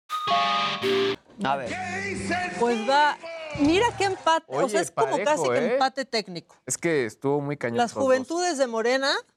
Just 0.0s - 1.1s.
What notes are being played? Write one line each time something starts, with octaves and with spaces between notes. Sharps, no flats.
D#6
G3 G#4 F5 C#6
A#2 D3 G4